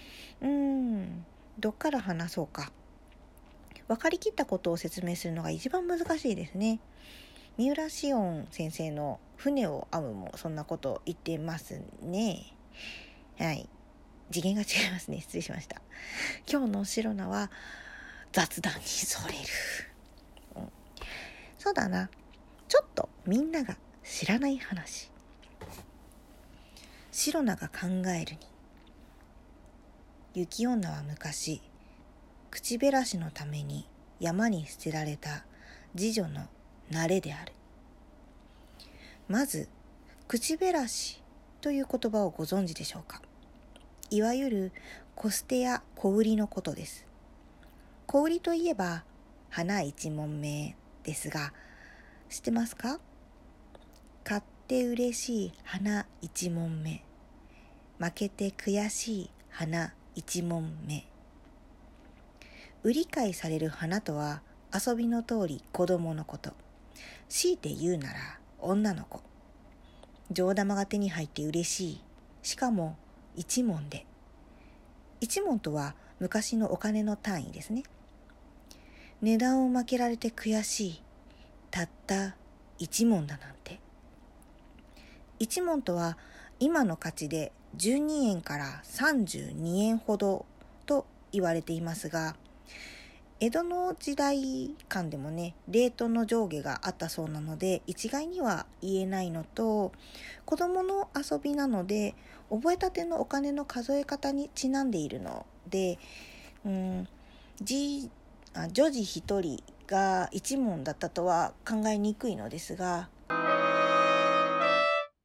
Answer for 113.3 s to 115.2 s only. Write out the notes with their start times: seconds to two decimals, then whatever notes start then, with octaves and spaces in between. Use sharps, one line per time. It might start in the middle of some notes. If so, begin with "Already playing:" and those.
Already playing: E3 G#3 C4 D#4
113.48 C#5 D#5
114.61 D5 E5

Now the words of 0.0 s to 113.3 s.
うーんどっから話そうか分かりきったことを説明するのが一番難しいですね。三浦紫音先生の「船を編む」もそんなこと言ってますね。はい。次元が違いますね。失礼しました。今日の白菜は雑談にそれる。うん、そうだな。ちょっとみんなが知らない話。白菜が考えるに。雪女は昔、口減らしのために山に捨てられた次女の慣れである。まず、口減らしという言葉をご存知でしょうか？いわゆるコステや小売りのことです。小売りといえば花一問目ですが、知ってますか？買って嬉しい花一問目。負けて悔しい花一問目。売り買いされる花とは遊びの通り子供のこと。強いて言うなら女の子。上玉が手に入って嬉しい。しかも一文で。一文とは昔のお金の単位ですね。値段を負けられて悔しい。たった一文だなんて。一文とは 今の価値で12円から32円ほど と言われていますが、江戸の時代間でもね、レートの上下があったそうなので、一概には言えないのと、子供の遊びなので、覚えたてのお金の数え方にちなんでいるので、うん、じあ女児一人が一問だったとは考えにくいのですが、